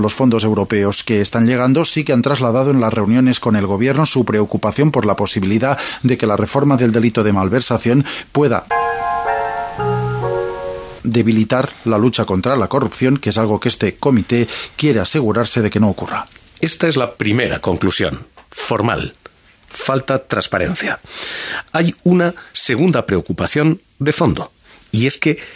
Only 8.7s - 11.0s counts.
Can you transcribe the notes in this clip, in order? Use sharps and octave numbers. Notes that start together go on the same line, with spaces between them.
A#4 F5 G5 G#5 C6 F6
A4 C#5 F5 G5 A5 A#5
B1 G#4 F6
F#4 A#4 C#5